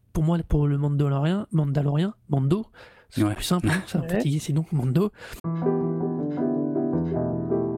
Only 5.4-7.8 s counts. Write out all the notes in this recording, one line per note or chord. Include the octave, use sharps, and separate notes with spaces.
E3
B3 G4
E3
B3 G4
D3
B3 E4 G4
D3
B3 E4 G4
E2
B2 A3 E4 G4
E2
B2 A3 E4 G4